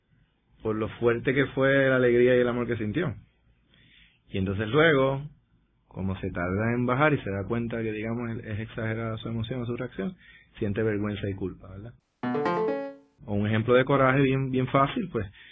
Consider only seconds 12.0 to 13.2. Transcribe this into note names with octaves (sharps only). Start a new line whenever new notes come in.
B2
D3
F3
A3
C#4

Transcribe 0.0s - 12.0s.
por lo fuerte que fue la alegría y el amor que sintió. Y entonces luego, como se tarda en bajar y se da cuenta que, digamos, es exagerada su emoción o su reacción, siente vergüenza y culpa, ¿verdad?